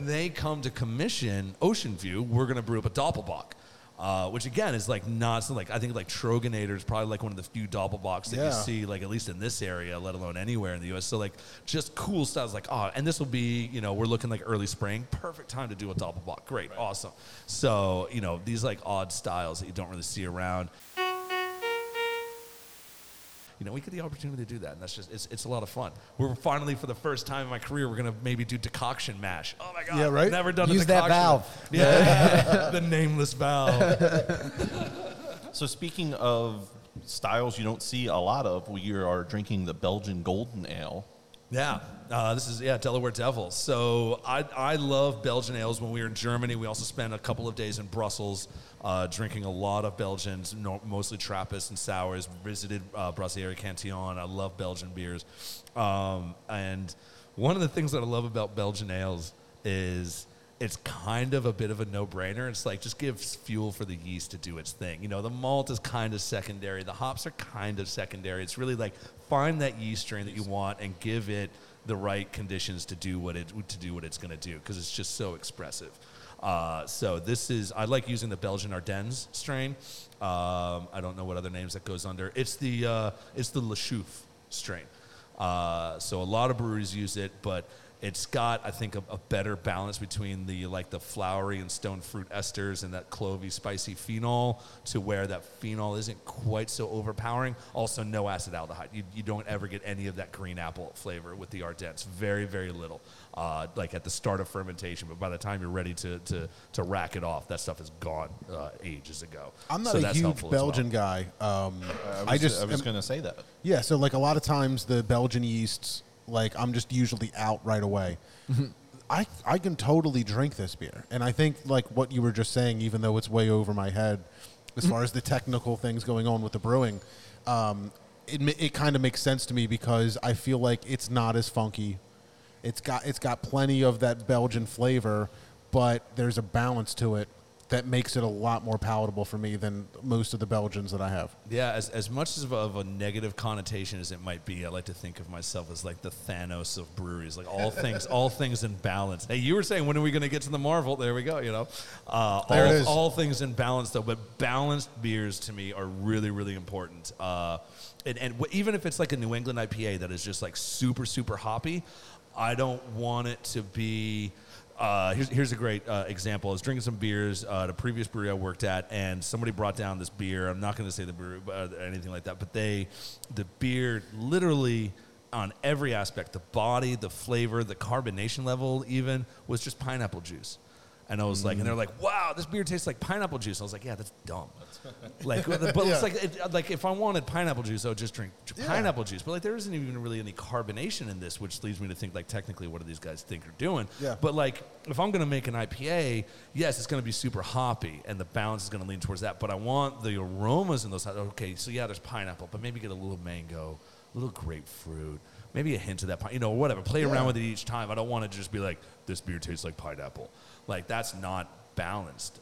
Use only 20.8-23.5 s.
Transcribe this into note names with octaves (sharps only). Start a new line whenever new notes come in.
F#4
F#4
A#4
A#4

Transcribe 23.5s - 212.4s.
You know we get the opportunity to do that, and that's just it's, it's a lot of fun. We're finally for the first time in my career we're gonna maybe do decoction mash. Oh my god, Yeah, right? Never done a Use that valve. Yeah, the nameless valve. So speaking of styles you don't see a lot of, we are drinking the Belgian Golden Ale. Yeah, uh, this is yeah Delaware Devils. So I I love Belgian ales. When we were in Germany, we also spent a couple of days in Brussels, uh, drinking a lot of Belgians, no, mostly Trappist and sours. Visited uh, Brasserie Cantillon. I love Belgian beers, um, and one of the things that I love about Belgian ales is it's kind of a bit of a no-brainer. It's like just gives fuel for the yeast to do its thing. You know, the malt is kind of secondary. The hops are kind of secondary. It's really like find that yeast strain that you want and give it the right conditions to do what it to do what it's going to do because it's just so expressive. Uh, so this is I like using the Belgian Ardennes strain. Um, I don't know what other names that goes under. It's the uh, it's the Le Chouffe strain. Uh, so a lot of breweries use it, but it's got I think a, a better balance between the like the flowery and stone fruit esters and that clovey spicy phenol to where that phenol isn't quite so overpowering. Also, no acetaldehyde. You, you don't ever get any of that green apple flavor with the Ardennes. Very very little. Uh, like at the start of fermentation, but by the time you're ready to to, to rack it off, that stuff is gone uh, ages ago. I'm not So a that's huge helpful as well. Belgian guy. Um, I, was, I just I was going to say that. Yeah, so like a lot of times the Belgian yeasts, like I'm just usually out right away. I I can totally drink this beer, and I think like what you were just saying, even though it's way over my head, as far as the technical things going on with the brewing, um, it it kind of makes sense to me because I feel like it's not as funky. It's got it's got plenty of that Belgian flavor, but there's a balance to it that makes it a lot more palatable for me than most of the Belgians that I have. Yeah, as, as much of a, of a negative connotation as it might be, I like to think of myself as like the Thanos of breweries, like all things, all things in balance. Hey, you were saying when are we going to get to the Marvel? There we go. You know, uh, There all, it is. all things in balance though. But balanced beers to me are really, really important. Uh, and and w- even if it's like a New England IPA that is just like super, super hoppy, I don't want it to be. Uh, here's, here's a great uh, example. I was drinking some beers uh, at a previous brewery I worked at, and somebody brought down this beer. I'm not going to say the brewery uh, or anything like that, but they, the beer literally on every aspect, the body, the flavor, the carbonation level, even was just pineapple juice. And I was like, and they're like, "Wow, this beer tastes like pineapple juice." I was like, "Yeah, that's dumb." like, but Yeah. it's like, it, like if I wanted pineapple juice, I would just drink pineapple juice. But like, there isn't even really any carbonation in this, which leads me to think like, technically, what do these guys think they're doing? Yeah. But like, if I'm gonna make an IPA, yes, it's gonna be super hoppy, and the balance is gonna lean towards that. But I want the aromas in those. Okay, so yeah, there's pineapple, but maybe get a little mango, a little grapefruit, maybe a hint of that, you know, whatever. Play around with it each time. I don't want to just be like, this beer tastes like pineapple. Like that's not balanced.